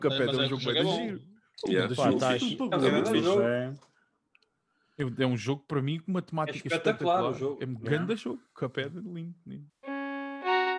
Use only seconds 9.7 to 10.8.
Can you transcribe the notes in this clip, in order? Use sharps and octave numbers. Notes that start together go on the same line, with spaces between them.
C#4
F#4 A#5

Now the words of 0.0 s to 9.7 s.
Cuphead é um jogo o bem giro. Yeah. É um jogo. é. Um jogo para mim com uma temática É espetacular o espetacular. jogo. É um grande jogo. Cuphead é lindo, lindo.